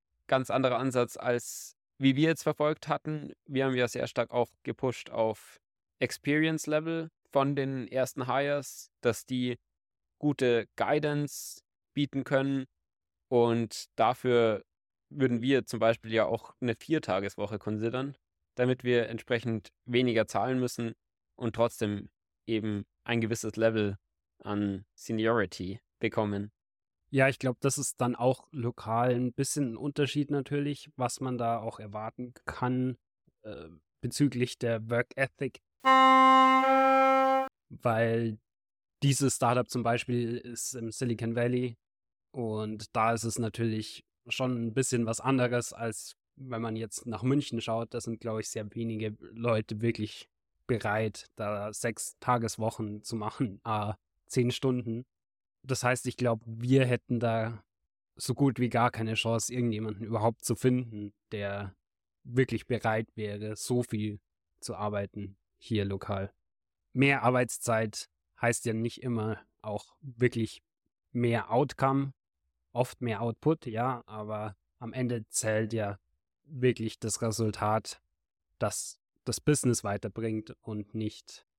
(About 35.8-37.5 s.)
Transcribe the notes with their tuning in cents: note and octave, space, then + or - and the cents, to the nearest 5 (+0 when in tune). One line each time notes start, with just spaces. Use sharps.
C4 +5
C4 +30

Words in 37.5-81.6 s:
weil dieses Startup zum Beispiel ist im Silicon Valley und da ist es natürlich schon ein bisschen was anderes, als wenn man jetzt nach München schaut. Da sind, glaube ich, sehr wenige Leute wirklich bereit, da sechs Tageswochen zu machen, ah, zehn Stunden. Das heißt, ich glaube, wir hätten da so gut wie gar keine Chance, irgendjemanden überhaupt zu finden, der wirklich bereit wäre, so viel zu arbeiten hier lokal. Mehr Arbeitszeit heißt ja nicht immer auch wirklich mehr Outcome, oft mehr Output, ja, aber am Ende zählt ja wirklich das Resultat, das das Business weiterbringt und nicht